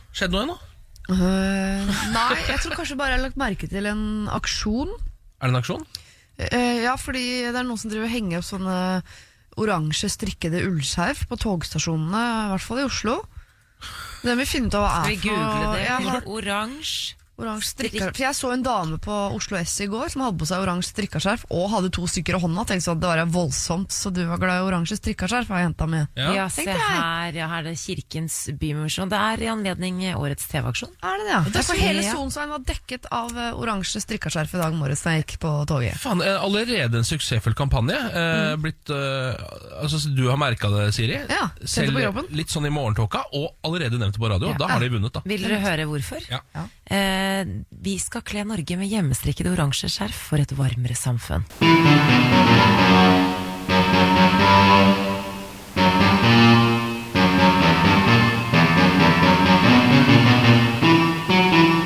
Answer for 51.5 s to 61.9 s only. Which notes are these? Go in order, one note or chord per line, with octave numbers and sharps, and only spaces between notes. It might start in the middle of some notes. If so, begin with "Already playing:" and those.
E3
D3
B2
F#2
A#2
G2
F#2
F#2
F#2
F#2
G2
F#2
G2
A#2
F#2
F#2
E2
G2
A#2
E2
F#2
E2
F#2
F#2
A#2
B2
C#3
A#2
B2
A#2
E3
F#3
E3